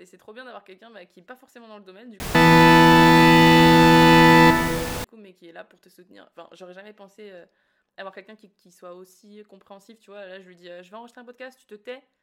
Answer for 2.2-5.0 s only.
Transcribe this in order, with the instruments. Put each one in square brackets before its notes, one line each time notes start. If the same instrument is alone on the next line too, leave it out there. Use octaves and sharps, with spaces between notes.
[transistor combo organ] E3 B3 A5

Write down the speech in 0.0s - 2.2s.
Et c'est trop bien d'avoir quelqu'un bah, qui est pas forcément dans le domaine du